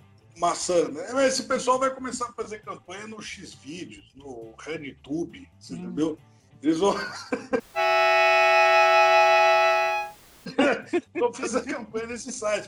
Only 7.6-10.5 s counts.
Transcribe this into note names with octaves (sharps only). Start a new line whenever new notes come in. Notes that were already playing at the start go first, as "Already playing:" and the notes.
F#4 E5 G#5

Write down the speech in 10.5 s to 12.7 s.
vão fazer campanha nesse site.